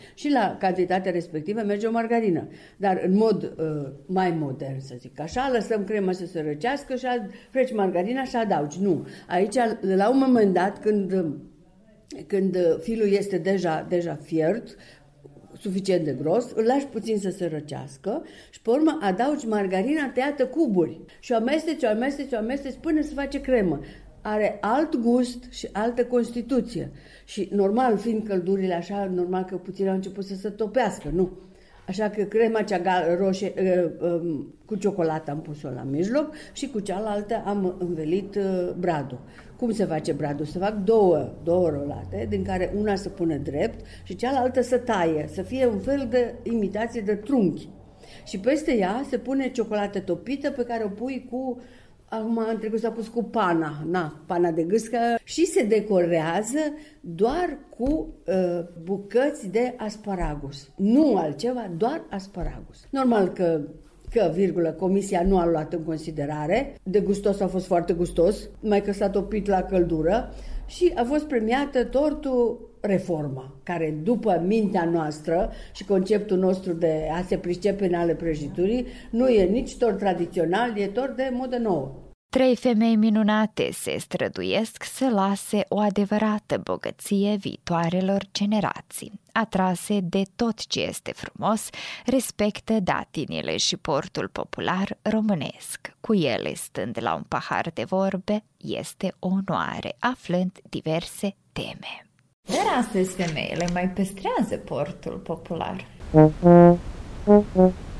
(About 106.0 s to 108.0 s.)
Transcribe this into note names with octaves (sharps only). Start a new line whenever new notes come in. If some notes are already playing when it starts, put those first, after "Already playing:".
D#3
F3
G#3
F#3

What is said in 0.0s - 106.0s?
Și la cantitatea respectivă merge o margarină. Dar în mod uh, mai modern, să zic așa, lăsăm crema să se răcească și freci margarina și adaugi. Nu. Aici, la un moment dat, când, când filul este deja, deja fiert, suficient de gros, îl lași puțin să se răcească și pe urmă adaugi margarina tăiată cuburi și o amesteci, o amesteci, o amesteci până se face cremă. Are alt gust și altă constituție. Și normal, fiind căldurile așa, normal că puțin au început să se topească, nu? Așa că crema cea roșie uh, um, cu ciocolată am pus-o la mijloc și cu cealaltă am învelit uh, bradul. Cum se face bradul? Se fac două, două rolate, din care una să pună drept și cealaltă să taie, să fie un fel de imitație de trunchi. Și peste ea se pune ciocolată topită pe care o pui cu Acum în trecut s-a pus cu pana, na, pana de gâscă și se decorează doar cu uh, bucăți de asparagus. Nu altceva, doar asparagus. Normal că că, virgulă, comisia nu a luat în considerare. De gustos a fost foarte gustos, mai că s-a topit la căldură și a fost premiată tortul reforma, care după mintea noastră și conceptul nostru de a se pricepe în ale prăjiturii, nu e nici tort tradițional, e tort de modă nouă. Trei femei minunate se străduiesc să lase o adevărată bogăție viitoarelor generații. Atrase de tot ce este frumos, respectă datinile și portul popular românesc. Cu ele, stând la un pahar de vorbe, este o onoare, aflând diverse teme. Dar astăzi femeile mai păstrează portul popular.